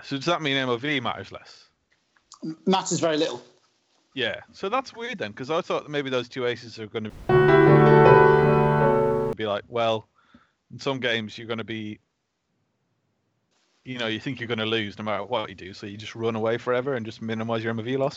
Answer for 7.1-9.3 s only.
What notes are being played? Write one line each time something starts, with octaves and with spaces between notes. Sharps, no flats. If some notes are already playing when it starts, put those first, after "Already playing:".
D2 F#4
E4 G4
D3 A3 D4 F#4 A4
F#4 A4
D2 G4 B4
D3 A3 D4
B2 A4 C#5